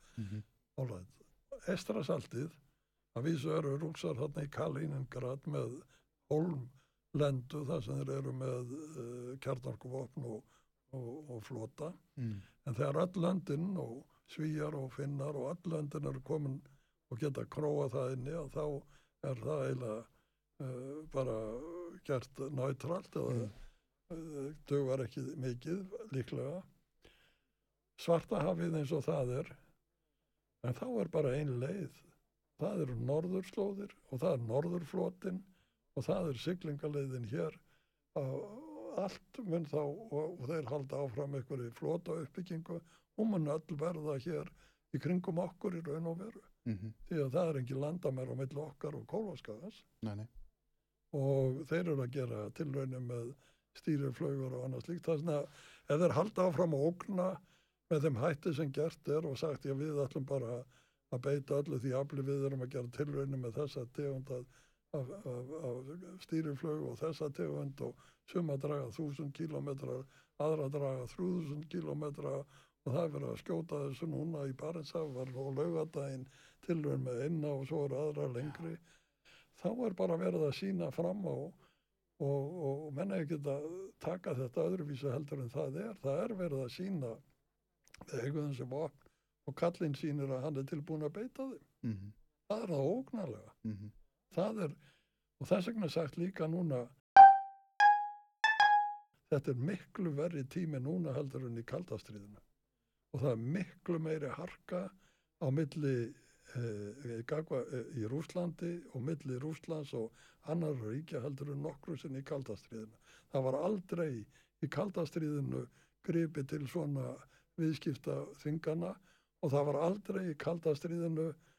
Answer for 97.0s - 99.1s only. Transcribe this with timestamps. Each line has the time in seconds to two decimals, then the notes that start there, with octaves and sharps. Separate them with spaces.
97.16 G5
97.80 G#5
98.44 A5
98.60 G#5